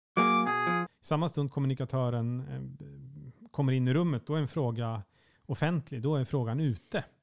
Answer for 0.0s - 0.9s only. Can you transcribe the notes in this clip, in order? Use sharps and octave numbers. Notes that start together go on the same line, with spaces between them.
F#3 A#3 G#4 D6
B2 G#4
F3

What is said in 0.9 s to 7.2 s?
samma stund kommunikatören eh, kommer in i rummet, då är en fråga offentlig, då är frågan ute.